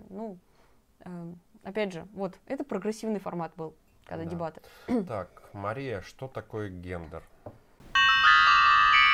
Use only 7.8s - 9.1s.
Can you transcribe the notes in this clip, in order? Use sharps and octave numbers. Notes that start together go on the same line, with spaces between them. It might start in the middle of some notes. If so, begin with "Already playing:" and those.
C#6 G6 A#6 E7 F#7
E6
D#6 F6 F#6 G#6 A6 B6
D6 F7
D6
B6 C#7 D7 F#7